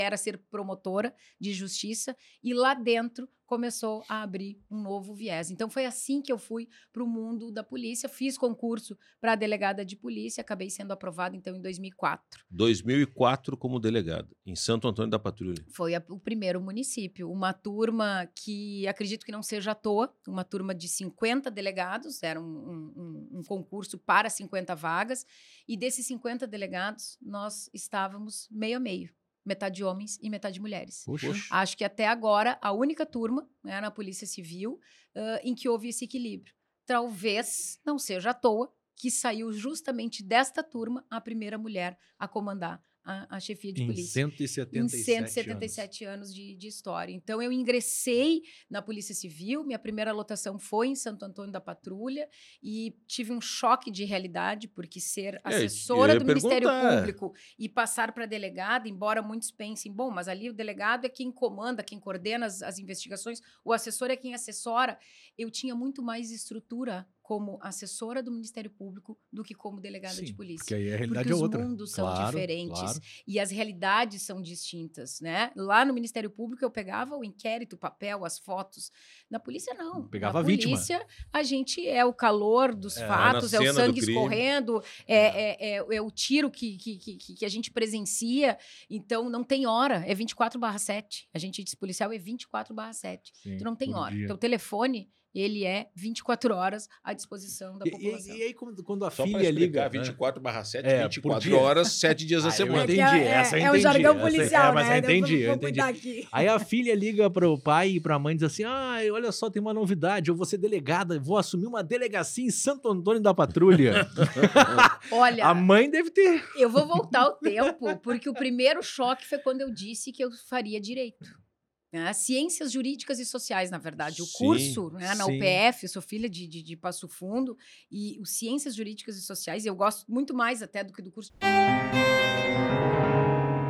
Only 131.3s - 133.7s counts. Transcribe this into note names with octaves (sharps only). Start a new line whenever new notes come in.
G#2 G4
C3
C3 C5
B2
B2
C3
C#3
D#3
D3
C#3
D3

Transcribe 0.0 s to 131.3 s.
era ser promotora de justiça e lá dentro começou a abrir um novo viés. Então foi assim que eu fui para o mundo da polícia, fiz concurso para delegada de polícia, acabei sendo aprovada então em 2004. 2004 como delegado, em Santo Antônio da Patrulha. Foi a- o primeiro município, uma turma que acredito que não seja à toa, uma turma de 50 delegados, era um, um- um- um concurso para 50 vagas, e desses 50 delegados nós estávamos meio a meio, metade homens e metade mulheres. Poxa. Acho que até agora a única turma né, na Polícia Civil ãh, em que houve esse equilíbrio. Talvez não seja à toa que saiu justamente desta turma a primeira mulher a comandar a, a chefia de Em polícia. 177, Em 177 anos, de, de história. Então, eu ingressei na Polícia Civil, minha primeira lotação foi em Santo Antônio da Patrulha e tive um choque de realidade, porque ser É, assessora ia do Ministério. Público e passar para delegada, embora muitos pensem, bom, mas ali o delegado é quem comanda, quem coordena as, as investigações, o assessor é quem assessora. Eu tinha muito mais estrutura como assessora do Ministério Público do que como delegada de Sim, polícia. Porque aí a realidade Porque é os outra. mundos são Claro, diferentes claro. e as realidades são distintas, né? Lá no Ministério Público eu pegava o inquérito, o papel, as fotos. Na polícia não. Pegava Na a vítima. polícia a gente é o calor dos É, fatos, é o sangue escorrendo, é, é, é- é o tiro que, que, que, que a gente presencia. Então não tem hora, é 24/7. A gente diz policial é 24/7. Sim, Tu não tem hora. dia. Teu telefone ele é 24 horas à disposição da E, população. e- e aí, quando, quando a Só filha liga. explicar, né? 24 barra 7, É, por 24 dia. horas, 7 dias da Ah, eu semana. entendi, É é- essa eu é, entendi. o jargão essa- policial, é, mas né? eu entendi, vou, eu vou entendi. aqui. Aí a filha liga pro pai e pra mãe e diz assim: Ah, olha só, tem uma novidade. Eu vou ser delegada, vou assumir uma delegacia em Santo Antônio da Patrulha. Olha, a mãe deve ter. Eu vou voltar ao tempo, porque o primeiro choque foi quando eu disse que eu faria direito. Né? Ciências jurídicas e sociais, na verdade. O Sim, curso né, na sim. UPF, eu sou filha de, de, de Passo Fundo, e o Ciências Jurídicas e Sociais, eu gosto muito mais até do que do curso